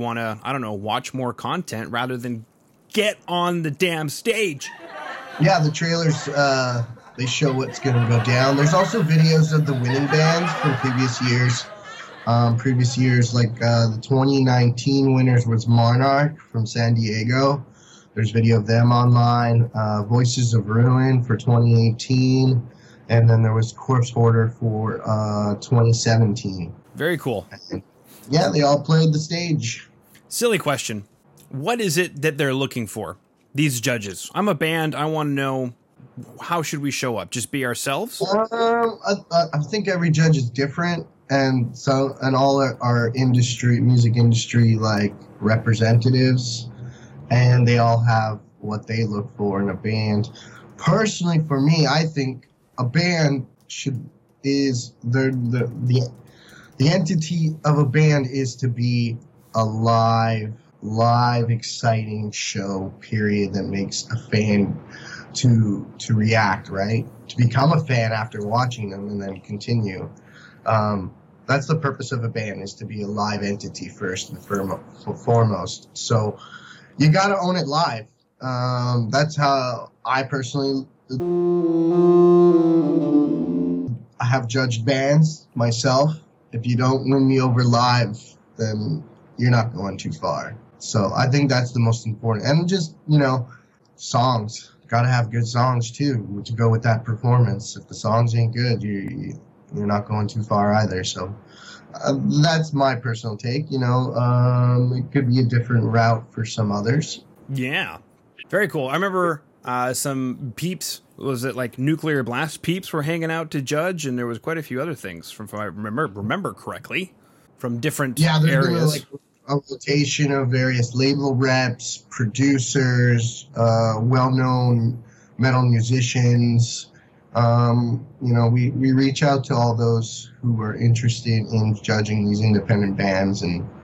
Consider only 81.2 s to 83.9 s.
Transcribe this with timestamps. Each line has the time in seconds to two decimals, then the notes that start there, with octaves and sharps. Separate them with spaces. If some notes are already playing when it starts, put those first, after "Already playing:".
Already playing: F3
81.61 E3
81.91 F3
82.51 E3
82.81 D3
82.91 E3
83.00 D3
83.12 D3
83.26 E2
83.41 F2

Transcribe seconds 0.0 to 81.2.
want to, I don't know, watch more content rather than get on the damn stage. Yeah, the trailers uh, they show what's going to go down. There's also videos of the winning bands from previous years. Um, previous years, like uh, the 2019 winners was Monarch from San Diego. There's video of them online. Uh, Voices of Ruin for 2018, and then there was Corpse Hoarder for uh, 2017. Very cool. And, yeah, they all played the stage. Silly question what is it that they're looking for? These judges. I'm a band. I want to know how should we show up? Just be ourselves? Um, I, I, think every judge is different, and so and all our, our industry, music industry, like representatives, and they all have what they look for in a band. Personally, for me, I think a band should is the the the the entity of a band is to be a live exciting show period that makes a fan to to react right? To become a fan after watching them and then continue. Um, that's the purpose of a band is to be a live entity first and foremost. So you got to own it live. Um, that's how i personally